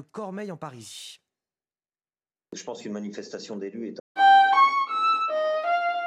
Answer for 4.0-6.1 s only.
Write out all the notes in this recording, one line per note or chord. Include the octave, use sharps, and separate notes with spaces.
G5
C#6
E6
D#5
F5